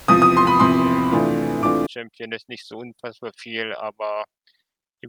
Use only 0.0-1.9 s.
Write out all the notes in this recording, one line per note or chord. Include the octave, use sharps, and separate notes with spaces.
E2 C3 F3 D#6
D#6
C6
B5
E2 C3 F3 C6
C3 E3 A3 D4 F4
C3 E3 A3 D4 F4 D6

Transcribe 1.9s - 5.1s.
Champion, das ist nicht so unfassbar viel, aber wie